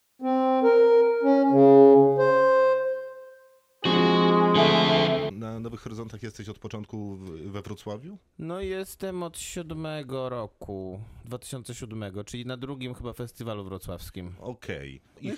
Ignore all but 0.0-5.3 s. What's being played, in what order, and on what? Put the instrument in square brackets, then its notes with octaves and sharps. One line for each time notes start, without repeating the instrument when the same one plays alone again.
[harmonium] C4
A#4
C#4
C#3
C5
[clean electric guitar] F3 C4 D4 [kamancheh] G#3 [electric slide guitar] F#4
[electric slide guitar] D3 E5 [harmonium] A3